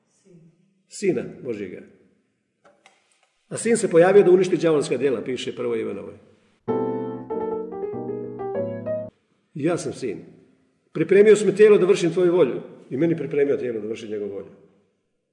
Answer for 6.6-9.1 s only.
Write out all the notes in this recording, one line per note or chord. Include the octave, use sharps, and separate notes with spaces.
B2 G3 C4 E4 A4
F#3 A#3 D#4 A4
A4
A4
G4
G#4
B2 G3 A#3 D#4 G4
G#4
G#4
G4
A2 F#3 B3 E4 C#5
D#5